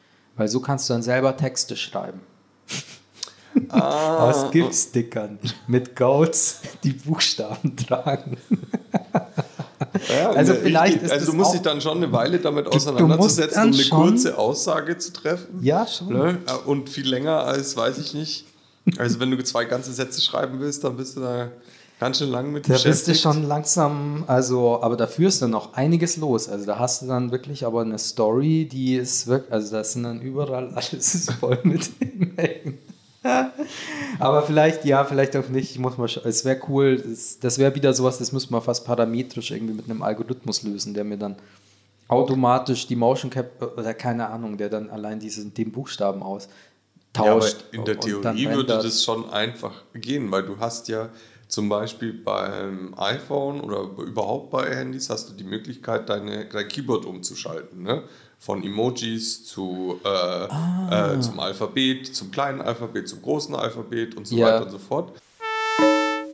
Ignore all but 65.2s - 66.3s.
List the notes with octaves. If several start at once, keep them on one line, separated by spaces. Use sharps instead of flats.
A4
D#4 C#5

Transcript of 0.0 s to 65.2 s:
Weil so kannst du dann selber Texte schreiben. Ah, Aus GIF-Stickern mit Goats, die Buchstaben tragen. Ja, Also vielleicht ich, ist Also du musst dich dann schon eine Weile damit auseinanderzusetzen, um eine schon- kurze Aussage zu treffen. Ja, schon. Ne? Und viel länger als, weiß ich nicht. Also wenn du zwei ganze Sätze schreiben willst, dann bist du da ganz schön lang mit Da bist du schon langsam, also, aber dafür ist dann noch einiges los. Also da hast du dann wirklich aber eine Story, die ist wirklich, also da sind dann überall alles voll mit Hinhängen. Aber vielleicht, ja, vielleicht auch nicht. Ich muss mal Es wäre cool, das, das wäre wieder sowas, das müsste man fast parametrisch irgendwie mit einem Algorithmus lösen, der mir dann automatisch die Motion Cap oder keine Ahnung, der dann allein diesen, den Buchstaben austauscht. ja, in der Theorie würde das schon einfach gehen, weil du hast ja zum Beispiel beim iPhone oder überhaupt bei Handys hast du die Möglichkeit, deine, dein Keyboard umzuschalten. Ne? Von Emojis zu, äh, Ah. äh, zum Alphabet, zum kleinen Alphabet, zum großen Alphabet und so Ja. weiter und so fort.